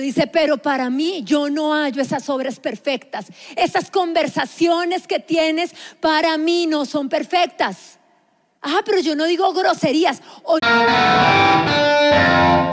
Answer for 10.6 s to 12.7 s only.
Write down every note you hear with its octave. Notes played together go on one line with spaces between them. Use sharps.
A#3 A#4
A3 B3
E3 G4
D4
F2